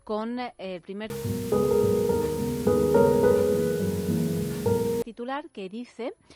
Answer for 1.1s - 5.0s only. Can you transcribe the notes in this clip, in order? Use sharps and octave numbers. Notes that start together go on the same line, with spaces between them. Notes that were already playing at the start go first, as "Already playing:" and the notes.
Already playing: C#2 A#4
B2 F#3
C#2 G#4 B4
A#4
B2 F#3
D#2 A#4
C#3 G#3 B3
D#2 G#4 B4
C#3 G#3 B3 A#4 C#5
F#2 G#4 B4
E3 A#3
F#2
E3 A#3
C#2
B2 F#3 A#4